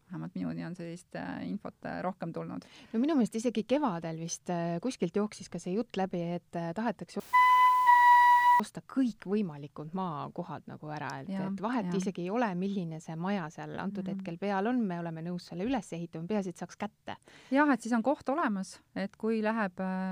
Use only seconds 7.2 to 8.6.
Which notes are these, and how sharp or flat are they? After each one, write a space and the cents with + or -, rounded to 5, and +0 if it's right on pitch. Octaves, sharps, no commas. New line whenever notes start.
B5 +25
B5 -25